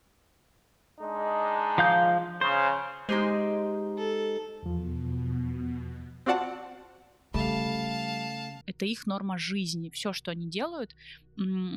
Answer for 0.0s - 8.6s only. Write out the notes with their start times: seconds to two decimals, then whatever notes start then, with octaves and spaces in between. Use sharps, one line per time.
1.01 G#3 D4 D#4
1.78 F3 F5 G6
2.41 C#3 C5
3.09 G#3 D#4 G4 C5
3.98 A4
4.63 E2 B2 F3
6.26 C4 F4 F#4 D5 F#5 A5
7.34 C#3 G3 A3 F5 A5